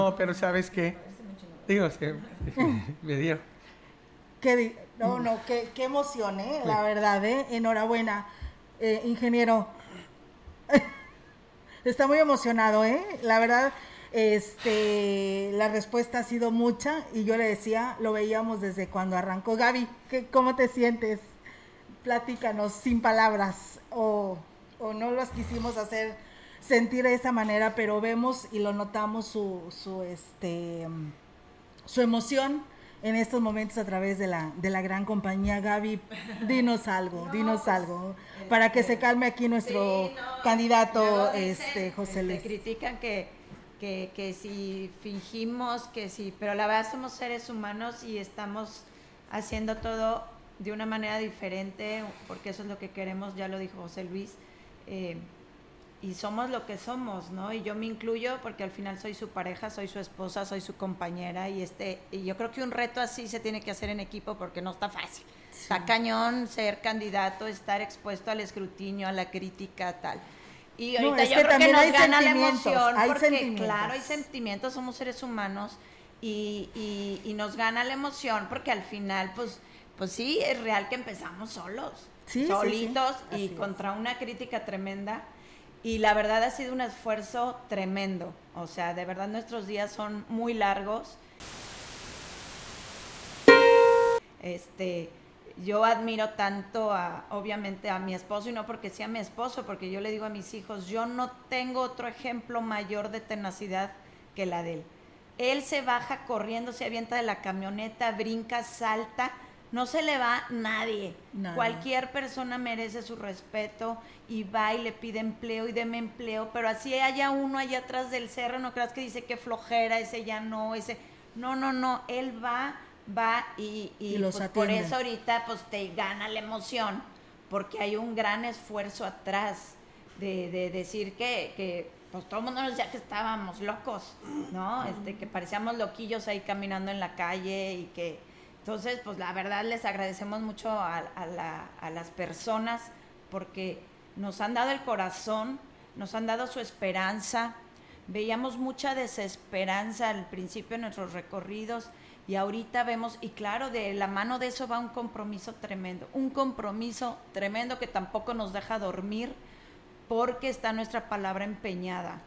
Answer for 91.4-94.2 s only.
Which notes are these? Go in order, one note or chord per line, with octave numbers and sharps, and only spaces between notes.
A#4 C5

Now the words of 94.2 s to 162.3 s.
Este, yo admiro tanto a, obviamente, a mi esposo y no porque sea mi esposo, porque yo le digo a mis hijos, yo no tengo otro ejemplo mayor de tenacidad que la de él. Él se baja corriendo, se avienta de la camioneta, brinca, salta, no se le va nadie. Cualquier persona merece su respeto y va y le pide empleo y deme empleo, pero así haya uno allá atrás del cerro, no creas que dice que flojera, ese ya no, ese... No, no, no, él va, va y, y, Y los pues, por eso ahorita pues te gana la emoción, porque hay un gran esfuerzo atrás de, de decir que, que pues todo el mundo nos decía que estábamos locos, ¿no? Este, que parecíamos loquillos ahí caminando en la calle y que entonces pues la verdad les agradecemos mucho a, a la- a las personas porque nos han dado el corazón, nos han dado su esperanza. Veíamos mucha desesperanza al principio en nuestros recorridos y ahorita vemos, y claro, de la mano de eso va un compromiso tremendo, un compromiso tremendo que tampoco nos deja dormir porque está nuestra palabra empeñada.